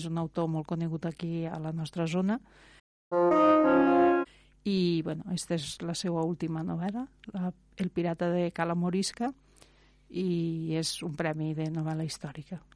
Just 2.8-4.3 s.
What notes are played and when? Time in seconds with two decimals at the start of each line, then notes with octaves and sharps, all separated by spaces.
3.12 F3
3.31 D#4
3.63 F3 C#4
3.87 F4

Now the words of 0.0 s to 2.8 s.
és un autor molt conegut aquí a la nostra zona,